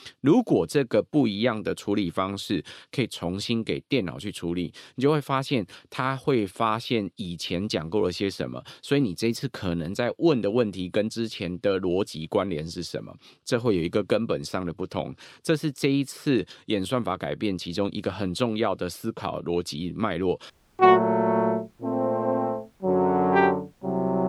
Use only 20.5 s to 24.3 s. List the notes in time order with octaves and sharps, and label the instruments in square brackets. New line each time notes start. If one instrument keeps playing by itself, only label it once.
[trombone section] A#2 F#3 A3 F#4
A#2 A3 C4
F#2 D3 F#3
G4
C2 C3 F#3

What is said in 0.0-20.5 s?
如果这个不一样的处理方式可以重新给电脑去处理，你就会发现，他会发现以前讲过了些什么，所以你这一次可能在问的问题跟之前的逻辑关联是什么？这会有一个根本上的不同。这是这一次演算法改变其中一个很重要的思考逻辑脉络。